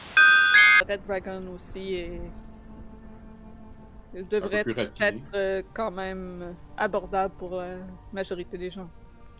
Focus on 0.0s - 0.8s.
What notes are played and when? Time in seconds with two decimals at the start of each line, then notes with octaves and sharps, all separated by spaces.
0.17 D#6 F#6 G6 D#7
0.54 G#6 C7 C#7 G7